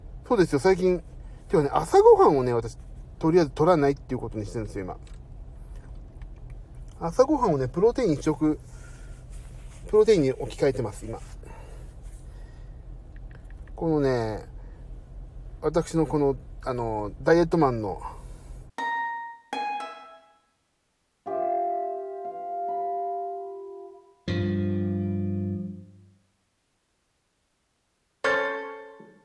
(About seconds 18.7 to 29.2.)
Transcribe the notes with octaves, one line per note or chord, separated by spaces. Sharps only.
A#5
G#5
E5
F4 G4 E5
F5
B5
G2 F3
C#4 A4 C5 C6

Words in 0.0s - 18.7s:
そうですよ、最近。てかね、朝ごはんをね、私、とりあえず取らないっていうことにしてるんですよ、今。朝ごはんをね、プロテイン一食、プロテインに置き換えてます、今。このね、私のこの、あの、ダイエットマンの、